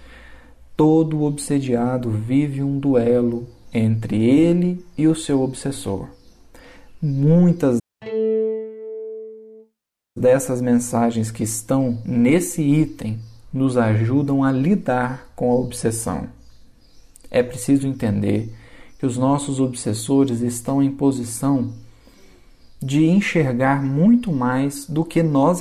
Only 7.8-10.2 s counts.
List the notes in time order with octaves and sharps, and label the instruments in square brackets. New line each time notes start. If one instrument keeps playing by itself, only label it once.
[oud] A3 A4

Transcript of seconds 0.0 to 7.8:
Todo obsediado vive um duelo entre ele e o seu obsessor. Muitas